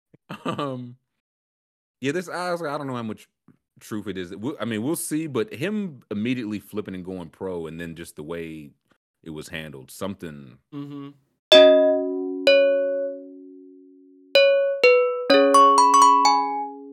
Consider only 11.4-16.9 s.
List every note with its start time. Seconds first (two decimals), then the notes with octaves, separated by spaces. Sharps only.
11.52 C#4 F#4 D#5
12.47 C#5
14.35 C#5
14.84 B4
15.30 C#4 C#5
15.34 G#4
15.54 C#6
15.78 B5
15.94 C#6
16.02 B5
16.25 G#5